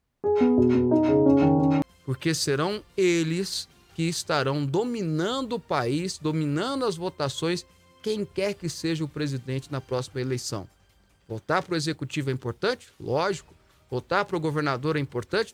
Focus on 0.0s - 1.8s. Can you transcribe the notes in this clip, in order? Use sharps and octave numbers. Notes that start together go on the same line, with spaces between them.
G#4
B3
B2
B3
D#4
C#3
C#4
D#3
C#4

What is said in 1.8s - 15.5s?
porque serão eles que estarão dominando o país, dominando as votações, quem quer que seja o presidente na próxima eleição. Votar para o executivo é importante? Lógico. Votar para o governador é importante?